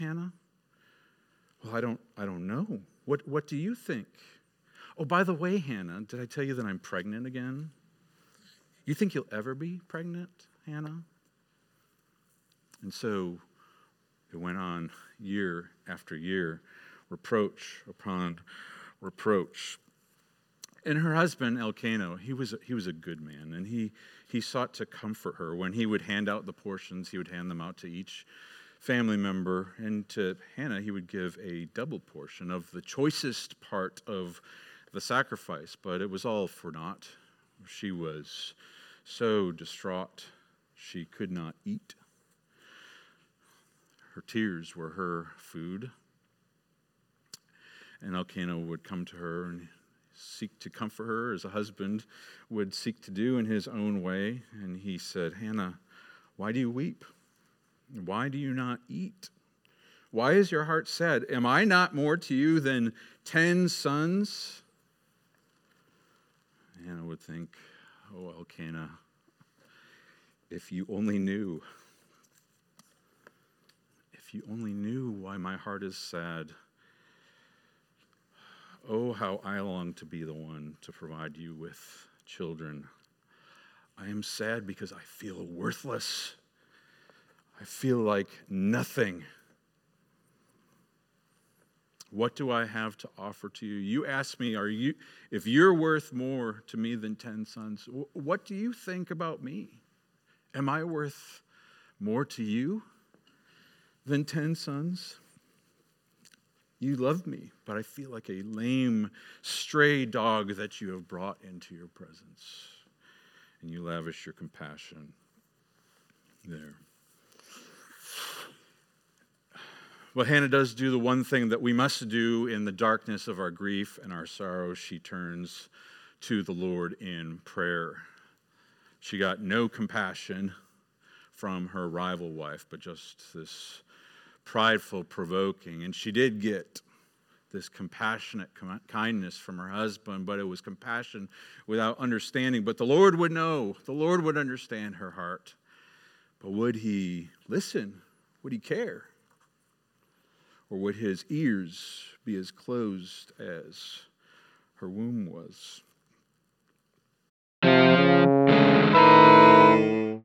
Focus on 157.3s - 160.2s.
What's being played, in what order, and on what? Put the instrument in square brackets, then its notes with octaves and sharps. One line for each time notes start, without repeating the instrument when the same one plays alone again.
[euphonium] C3 [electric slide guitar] F3 F4
[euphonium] C#3
[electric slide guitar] E2 D3 G#3 [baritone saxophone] A3
[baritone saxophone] A2 [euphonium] D#3 [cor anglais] B4 [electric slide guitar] E5 A5 A#5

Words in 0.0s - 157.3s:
Hannah? Well, I don't, I don't know. What, what do you think? Oh, by the way, Hannah, did I tell you that I'm pregnant again? You think you'll ever be pregnant, Hannah? And so it went on year after year, reproach upon reproach and her husband Elkanah, he was he was a good man, and he he sought to comfort her. When he would hand out the portions, he would hand them out to each family member, and to Hannah, he would give a double portion of the choicest part of the sacrifice. But it was all for naught. She was so distraught she could not eat. Her tears were her food. And Elkanah would come to her and seek to comfort her as a husband would seek to do in his own way. And he said, Hannah, why do you weep? Why do you not eat? Why is your heart sad? Am I not more to you than ten sons? Hannah would think, Oh, Elkanah, if you only knew. If you only knew why my heart is sad. Oh, how I long to be the one to provide you with children. I am sad because I feel worthless. I feel like nothing. What do I have to offer to you? You ask me, are you if you're worth more to me than 10 sons, what do you think about me? Am I worth more to you than 10 sons? You love me, but I feel like a lame, stray dog that you have brought into your presence. And you lavish your compassion there. Well, Hannah does do the one thing that we must do in the darkness of our grief and our sorrow. She turns to the Lord in prayer. She got no compassion from her rival wife, but just this prideful, provoking. And she did get this compassionate kindness from her husband, but it was compassion without understanding. But the Lord would know, the Lord would understand her heart. But would he listen? Would he care? Or would his ears be as closed as her womb was?